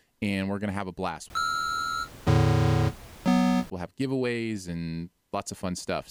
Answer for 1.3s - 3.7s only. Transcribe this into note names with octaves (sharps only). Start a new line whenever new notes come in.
E6 F6
E2 A2 D3
F#3 B3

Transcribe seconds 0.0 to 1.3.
and we're going to have a blast.